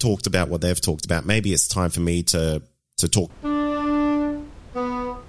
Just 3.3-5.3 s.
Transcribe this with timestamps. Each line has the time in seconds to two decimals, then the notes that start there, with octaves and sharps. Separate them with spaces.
3.43 D4
4.74 B3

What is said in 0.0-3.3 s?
talked about what they've talked about. Maybe it's time for me to to talk